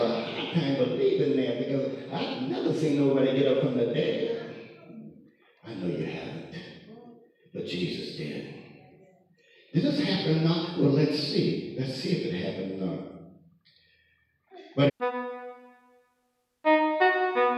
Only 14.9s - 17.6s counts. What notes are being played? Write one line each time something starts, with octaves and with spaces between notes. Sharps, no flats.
B3
D#4
F#4
B3